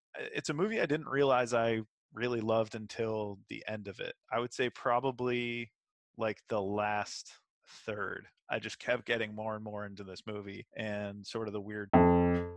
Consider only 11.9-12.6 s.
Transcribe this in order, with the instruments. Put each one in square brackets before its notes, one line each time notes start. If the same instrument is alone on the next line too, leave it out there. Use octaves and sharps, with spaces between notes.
[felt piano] F2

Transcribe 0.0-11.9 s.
It's a movie I didn't realize I really loved until the end of it. I would say probably like the last third. I just kept getting more and more into this movie and sort of the weird